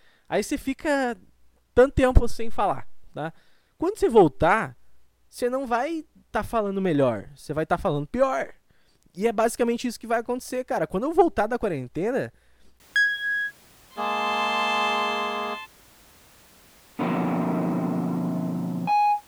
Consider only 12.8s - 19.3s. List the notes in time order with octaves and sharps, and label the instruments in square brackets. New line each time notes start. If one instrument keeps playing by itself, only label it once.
[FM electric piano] G#6
[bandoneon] G#3 A#3 G#4 [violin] A5 C6
[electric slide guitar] B2 D3 F3 F#3 A#3 C4
G#5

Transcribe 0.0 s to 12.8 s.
Aí você fica tanto tempo sem falar, tá? Quando você voltar, você não vai tá falando melhor, você vai tá falando pior. E é basicamente isso que vai acontecer, cara. Quando eu voltar da quarentena,